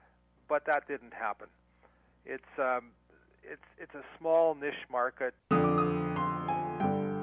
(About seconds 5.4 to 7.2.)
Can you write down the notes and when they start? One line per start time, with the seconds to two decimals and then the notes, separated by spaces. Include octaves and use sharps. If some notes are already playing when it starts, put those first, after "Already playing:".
5.51 F2 D3 D#6
5.64 D6
5.78 D#6
6.16 C6
6.48 G#5
6.80 G2 D3 G5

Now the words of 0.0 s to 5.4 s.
but that didn't happen. It's um, it's it's a small niche market.